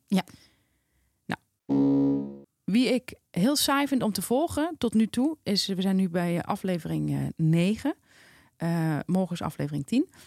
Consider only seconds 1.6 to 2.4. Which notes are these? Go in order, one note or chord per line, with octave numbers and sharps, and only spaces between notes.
C#2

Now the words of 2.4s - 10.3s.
wie ik heel saai vind om te volgen tot nu toe is, we zijn nu bij eh, aflevering eh 9. Eh, morgen is aflevering 10.